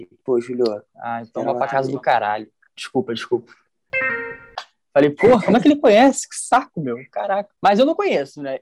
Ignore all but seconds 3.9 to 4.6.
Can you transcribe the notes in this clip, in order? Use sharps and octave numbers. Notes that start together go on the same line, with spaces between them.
C5
C4
A#4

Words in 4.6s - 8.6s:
Falei, porra, como é que ele conhece? Que saco, meu. Caraca. Mas eu não conheço, né?